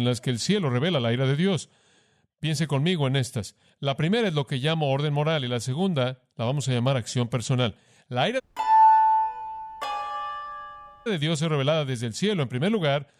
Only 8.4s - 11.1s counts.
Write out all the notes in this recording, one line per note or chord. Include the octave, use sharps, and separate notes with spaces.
B4 A5
D5 G#5